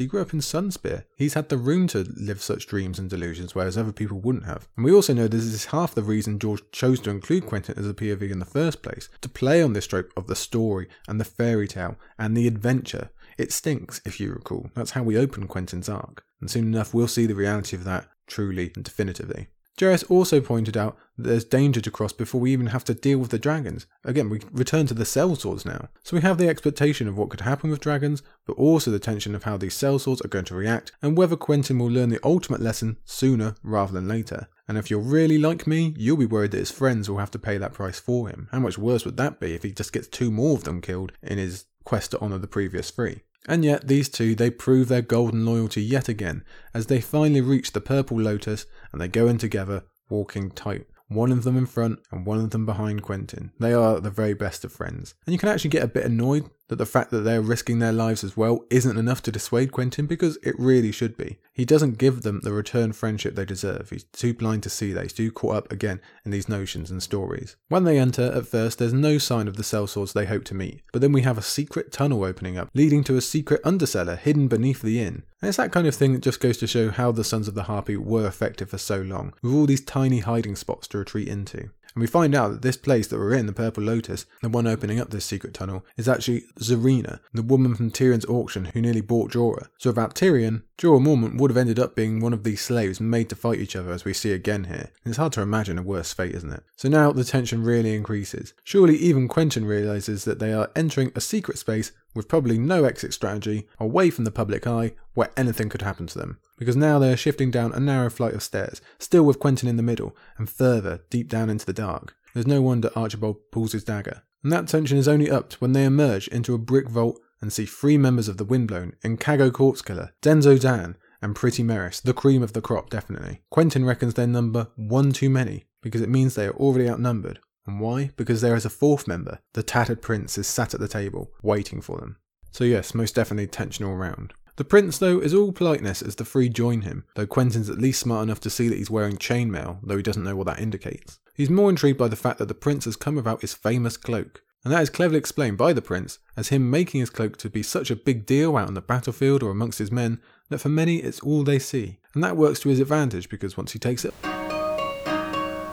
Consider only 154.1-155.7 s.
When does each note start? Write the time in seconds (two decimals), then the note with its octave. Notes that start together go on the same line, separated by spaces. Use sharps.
154.23 G#2 F#3 D#4 C#5
154.50 D#5
154.78 C#5
155.06 G#2 F#3 D#4 D#5
155.33 C#5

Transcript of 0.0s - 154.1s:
He grew up in Sunspear. He's had the room to live such dreams and delusions, whereas other people wouldn't have. And we also know this is half the reason George chose to include Quentyn as a POV in the first place, to play on this trope of the story and the fairy tale and the adventure. It stinks, if you recall. That's how we open Quentyn's arc. And soon enough, we'll see the reality of that truly and definitively. Gerris also pointed out there's danger to cross before we even have to deal with the dragons. Again, we return to the sellswords now. So we have the expectation of what could happen with dragons, but also the tension of how these sellswords are going to react and whether Quentyn will learn the ultimate lesson sooner rather than later. And if you're really like me, you'll be worried that his friends will have to pay that price for him. How much worse would that be if he just gets two more of them killed in his quest to honour the previous three? And yet, these two, they prove their golden loyalty yet again as they finally reach the Purple Lotus and they go in together, walking tight one of them in front and one of them behind Quentyn. They are the very best of friends. And you can actually get a bit annoyed that the fact that they're risking their lives as well isn't enough to dissuade Quentyn because it really should be. He doesn't give them the return friendship they deserve. He's too blind to see that. He's too caught up again in these notions and stories. When they enter, at first, there's no sign of the sellswords they hope to meet. But then we have a secret tunnel opening up, leading to a secret undercellar hidden beneath the inn. And it's that kind of thing that just goes to show how the Sons of the Harpy were effective for so long, with all these tiny hiding spots to retreat into. And we find out that this place that we're in, the Purple Lotus, the one opening up this secret tunnel, is actually Zahrina, the woman from Tyrion's auction who nearly bought Jorah. So without Tyrion, Jorah Mormont would have ended up being one of these slaves made to fight each other as we see again here. And it's hard to imagine a worse fate, isn't it? So now the tension really increases. Surely even Quentyn realizes that they are entering a secret space with probably no exit strategy, away from the public eye, where anything could happen to them. Because now they are shifting down a narrow flight of stairs, still with Quentyn in the middle, and further, deep down into the dark. There's no wonder Archibald pulls his dagger. And that tension is only upped when they emerge into a brick vault and see three members of the Windblown, Inkago Corpsekiller, Denzo D'han, and Pretty Meris, the cream of the crop, definitely. Quentyn reckons their number one too many, because it means they are already outnumbered, and why? Because there is a fourth member. The tattered prince is sat at the table, waiting for them. So, yes, most definitely tension all round. The prince, though, is all politeness as the three join him, though Quentyn's at least smart enough to see that he's wearing chainmail, though he doesn't know what that indicates. He's more intrigued by the fact that the prince has come without his famous cloak, and that is cleverly explained by the prince as him making his cloak to be such a big deal out on the battlefield or amongst his men that for many it's all they see. And that works to his advantage because once he takes it